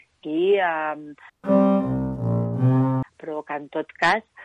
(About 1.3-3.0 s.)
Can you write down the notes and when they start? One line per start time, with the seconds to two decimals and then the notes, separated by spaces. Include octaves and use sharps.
1.45 G3 C4
1.85 C2
2.20 A#1
2.55 C3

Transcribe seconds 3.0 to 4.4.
però que en tot cas